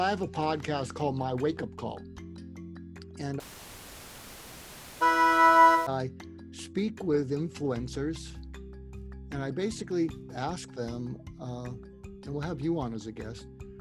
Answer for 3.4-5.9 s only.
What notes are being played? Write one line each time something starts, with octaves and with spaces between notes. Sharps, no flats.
E4 B4 E5 B5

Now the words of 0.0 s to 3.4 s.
I have a podcast called My Wake Up Call, and